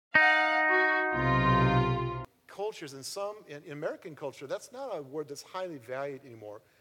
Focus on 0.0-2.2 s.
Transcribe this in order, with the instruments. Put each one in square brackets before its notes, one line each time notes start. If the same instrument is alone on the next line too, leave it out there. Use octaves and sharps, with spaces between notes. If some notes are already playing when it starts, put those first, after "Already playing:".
[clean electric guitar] D#4 [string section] F5 F#5
[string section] F#4
B1 C3 F4